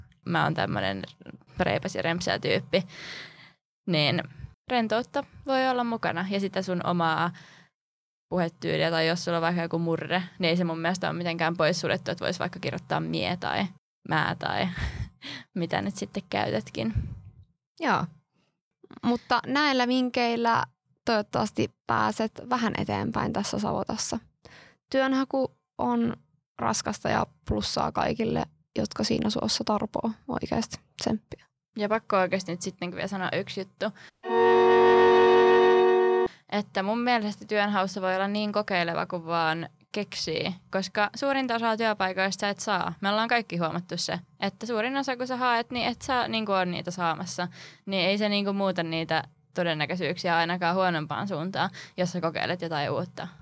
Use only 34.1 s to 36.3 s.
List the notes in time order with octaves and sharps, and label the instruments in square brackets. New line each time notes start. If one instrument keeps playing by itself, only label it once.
[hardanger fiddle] A#3 F#4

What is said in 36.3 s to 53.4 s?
että mun mielestä työnhaussa voi olla niin kokeileva kuin vaan keksii, koska suurin osa työpaikoista et saa. Me ollaan kaikki huomattu se, että suurin osa kun sä haet, niin et saa niin on niitä saamassa. Niin ei se niin muuta niitä todennäköisyyksiä ainakaan huonompaan suuntaan, jos sä kokeilet jotain uutta,